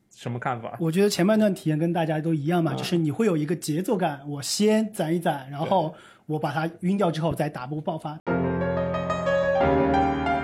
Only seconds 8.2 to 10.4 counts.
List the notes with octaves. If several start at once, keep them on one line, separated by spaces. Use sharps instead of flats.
F2 C3 F3 C4 A#4
C5
C#5
D#5
D#5
D#5
C#5
C#5
G5
D#2 C#3 G3 A#3 F5
G5
F5